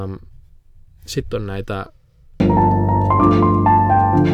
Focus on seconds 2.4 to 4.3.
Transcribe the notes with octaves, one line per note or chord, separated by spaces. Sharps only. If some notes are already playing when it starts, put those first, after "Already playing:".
Already playing: G1 G2 F3 A#3
A#5
A5
A#5
C6
G2 F3 A3 D6
C6
A5
G5
D3 F3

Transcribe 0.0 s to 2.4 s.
Sitten on näitä